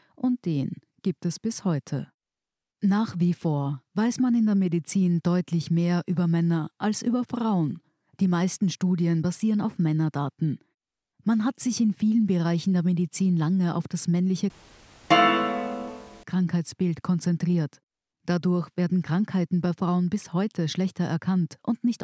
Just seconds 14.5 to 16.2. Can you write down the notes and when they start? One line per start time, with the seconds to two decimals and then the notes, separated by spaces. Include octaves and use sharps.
15.10 G#3 A3 B3 E4 C#5 F5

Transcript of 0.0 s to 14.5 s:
und den gibt es bis heute. Nach wie vor weiß man in der Medizin deutlich mehr über Männer als über Frauen. Die meisten Studien basieren auf Männerdaten. Man hat sich in vielen Bereichen der Medizin lange auf das männliche